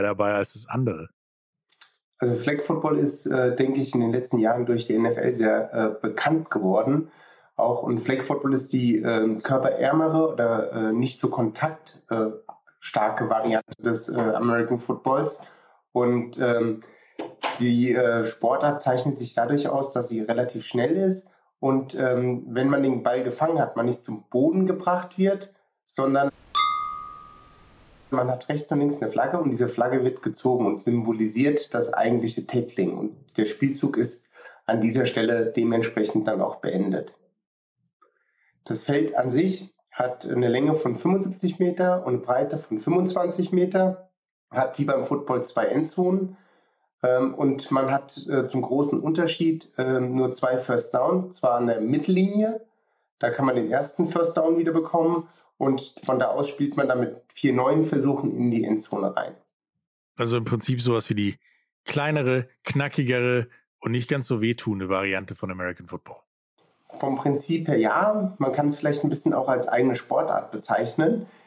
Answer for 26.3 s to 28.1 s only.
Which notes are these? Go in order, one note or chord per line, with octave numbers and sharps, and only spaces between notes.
D6 D#6 C7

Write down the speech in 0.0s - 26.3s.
dabei als das andere? Also Flag Football ist, äh, denke ich, in den letzten Jahren durch die NFL sehr äh, bekannt geworden. Auch und Flag Football ist die äh, körperärmere oder äh, nicht so kontaktstarke äh, Variante des äh, American Footballs. Und ähm, die Sportart zeichnet sich dadurch aus, dass sie relativ schnell ist und ähm, wenn man den Ball gefangen hat, man nicht zum Boden gebracht wird, sondern